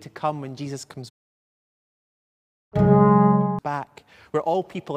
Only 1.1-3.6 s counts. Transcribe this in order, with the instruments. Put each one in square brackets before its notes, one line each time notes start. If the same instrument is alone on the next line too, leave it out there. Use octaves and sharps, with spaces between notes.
[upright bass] C#3 F#3 [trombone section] G#3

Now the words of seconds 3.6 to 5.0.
back, where all people